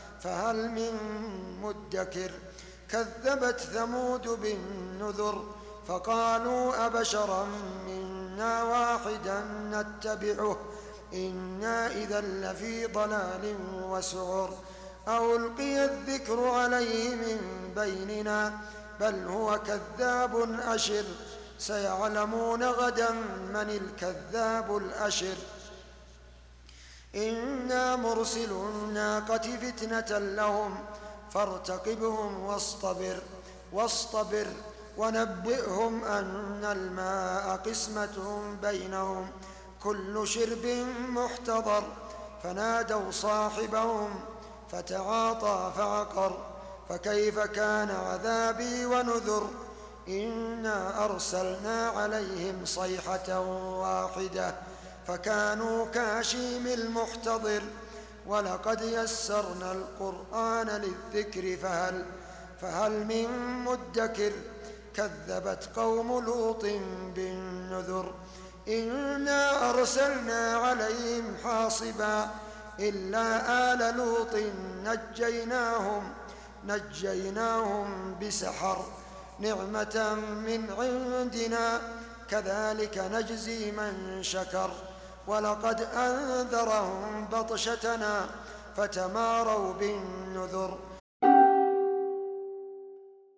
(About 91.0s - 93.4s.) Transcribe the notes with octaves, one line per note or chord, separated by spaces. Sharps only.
C#4 F#4 G4 F#5